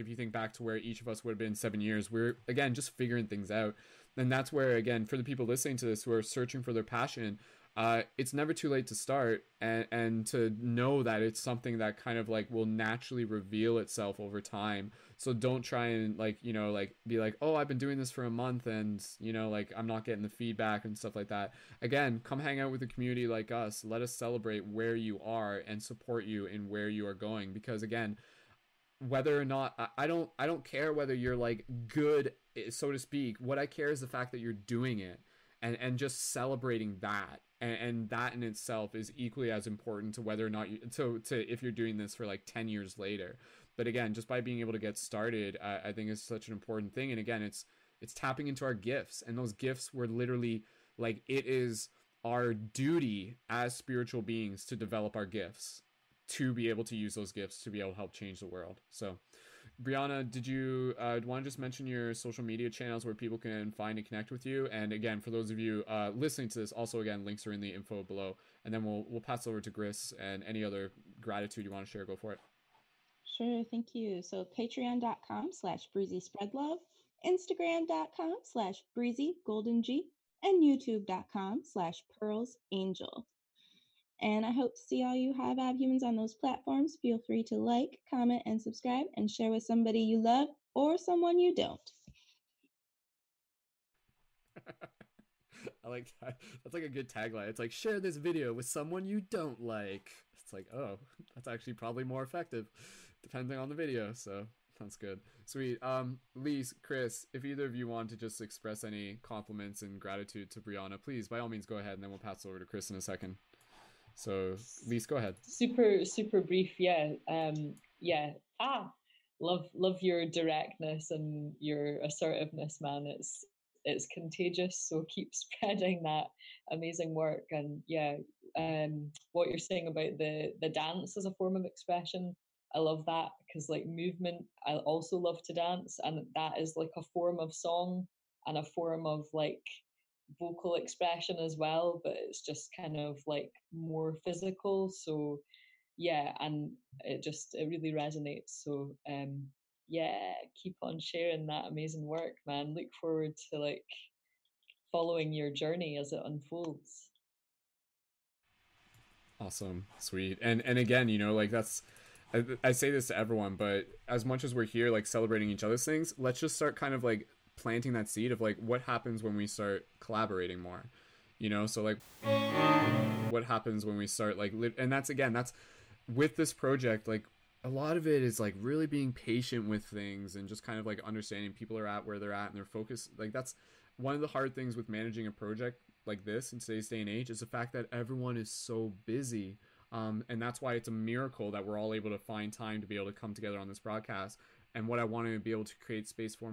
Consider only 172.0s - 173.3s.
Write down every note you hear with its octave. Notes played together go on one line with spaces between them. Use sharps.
A2 C#4 C#5
D#3 D4 F#4
A2 C3 F#3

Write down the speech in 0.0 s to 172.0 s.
if you think back to where each of us would have been seven years, we're again just figuring things out and that's where again for the people listening to this who are searching for their passion uh, it's never too late to start and and to know that it's something that kind of like will naturally reveal itself over time. So don't try and like you know like be like oh i've been doing this for a month and you know like i'm not getting the feedback and stuff like that. Again come hang out with a community like us. Let us celebrate where you are and support you in where you are going. Because again whether or not I don't I don't care whether you're like good eh, so to speak. What I care is the fact that you're doing it and and just celebrating that. And, and that in itself is equally as important to whether or not you so to if you're doing this for like 10 years later. But again, just by being able to get started, I, I think is such an important thing. And again, it's it's tapping into our gifts and those gifts were literally like it is our duty as spiritual beings to develop our gifts to be able to use those gifts to be able to help change the world. So, Brianna, did you uh, want to just mention your social media channels where people can find and connect with you? And again, for those of you uh, listening to this, also again, links are in the info below. And then we'll we'll pass over to Chris and any other gratitude you want to share. Go for it. Sure, thank you. So patreon.com slash breezy spread love, instagram.com slash breezy golden G, and youtube.com slash pearls angel. And I hope to see all you Hive Ab humans on those platforms. Feel free to like, comment, and subscribe, and share with somebody you love or someone you don't. I like that. That's like a good tagline. It's like share this video with someone you don't like. It's like, oh, that's actually probably more effective, depending on the video. So that's good. Sweet. Um, Lise, Chris, if either of you want to just express any compliments and gratitude to Brianna, please by all means go ahead, and then we'll pass it over to Chris in a second. So, Lise, go ahead. Super, super brief. Yeah. Um, yeah. Ah, love, love your directness and your assertiveness, man. It's it's contagious. So keep spreading that amazing work. And yeah, um, what you're saying about the the dance as a form of expression, I love that because like movement, I also love to dance, and that is like a form of song and a form of like vocal expression as well, but it's just kind of like more physical. So yeah, and it just it really resonates. So um yeah, keep on sharing that amazing work, man. Look forward to like following your journey as it unfolds. Awesome, sweet, and and again, you know, like that's. I, I say this to everyone, but as much as we're here, like celebrating each other's things, let's just start kind of like planting that seed of like what happens when we start collaborating more, you know. So like,